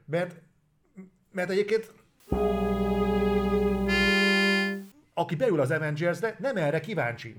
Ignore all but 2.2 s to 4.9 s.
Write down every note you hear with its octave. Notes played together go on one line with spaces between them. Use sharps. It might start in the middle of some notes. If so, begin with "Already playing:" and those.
B1 B2 G3 G#4
F4